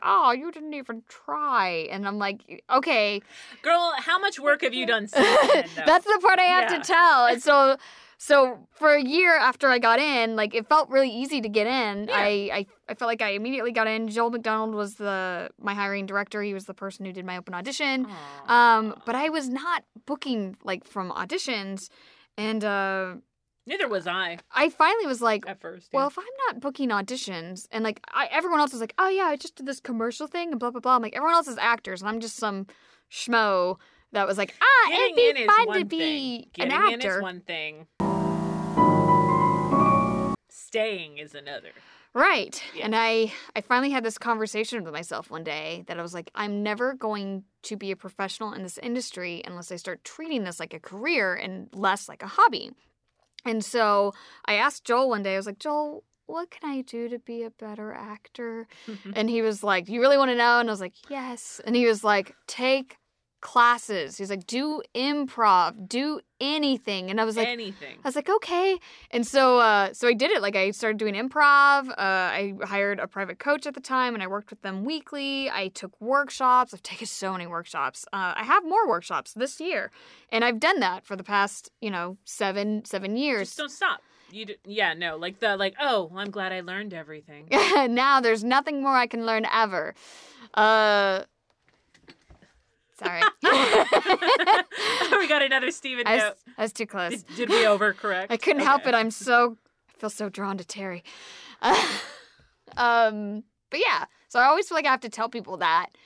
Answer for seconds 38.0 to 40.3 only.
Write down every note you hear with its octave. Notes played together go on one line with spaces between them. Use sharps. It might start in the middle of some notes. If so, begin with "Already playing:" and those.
Already playing: A1 G2 E3 G3 A#5
A#1 G#2 D#3 F#3 B5
B5
C6
B5
B1 A2 F#3 C#6
D6
C#6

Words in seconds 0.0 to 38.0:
"Oh, you didn't even try," and I'm like, "Okay, Girl, how much work have you done since then, that's the part I have Yeah. to tell." And so, so for a year after I got in, like it felt really easy to get in. Yeah. I, I I felt like I immediately got in. Joel McDonald was the my hiring director. He was the person who did my open audition. Um, but I was not booking like from auditions, and uh, Neither was I I finally was like, at first. well, if I'm not booking auditions, and like I, everyone else is like, oh yeah, I just did this commercial thing and blah blah blah. I'm like, everyone else is actors, and I'm just some schmo that was like, ah, Getting it'd in be is fun one to be thing. an Getting in actor, is one thing.